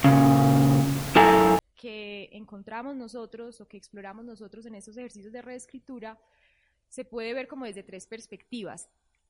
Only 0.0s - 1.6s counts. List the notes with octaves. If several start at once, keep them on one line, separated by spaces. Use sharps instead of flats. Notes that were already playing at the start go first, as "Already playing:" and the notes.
A#2 C#3
F#2 E4 A4 G#5 A#5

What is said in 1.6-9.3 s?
que encontramos nosotros o que exploramos nosotros en estos ejercicios de reescritura se puede ver como desde tres perspectivas